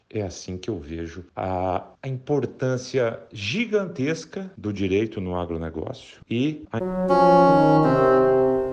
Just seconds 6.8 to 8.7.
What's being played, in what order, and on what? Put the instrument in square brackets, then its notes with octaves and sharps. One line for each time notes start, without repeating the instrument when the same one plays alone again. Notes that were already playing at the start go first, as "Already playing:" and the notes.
Already playing: [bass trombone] F#3
[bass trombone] F3 [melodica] C#4
[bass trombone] D#3
[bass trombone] C3 [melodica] C4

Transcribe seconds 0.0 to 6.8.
É assim que eu vejo a, a, importância gigantesca do direito no agronegócio e a